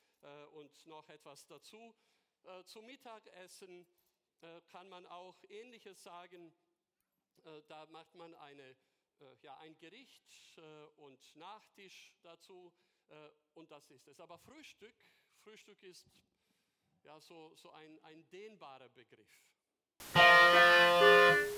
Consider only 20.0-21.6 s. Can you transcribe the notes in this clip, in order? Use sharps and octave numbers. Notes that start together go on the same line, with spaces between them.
F3 A#4 E5 F5 A5
A3 F4 F5
D4 G#4